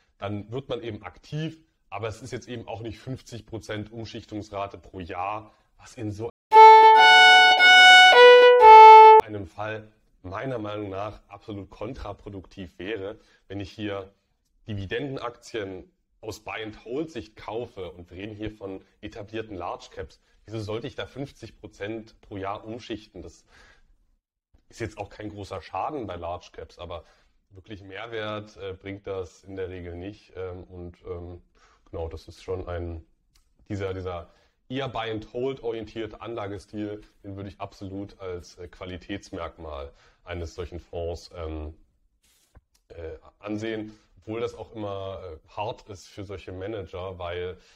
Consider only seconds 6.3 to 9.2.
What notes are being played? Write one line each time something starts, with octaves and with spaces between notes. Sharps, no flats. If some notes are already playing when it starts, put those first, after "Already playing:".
A4
F#5
F#5
B4
A4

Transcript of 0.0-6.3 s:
dann wird man eben aktiv. Aber es ist jetzt eben auch nicht 50 Prozent Umschichtungsrate pro Jahr, was in so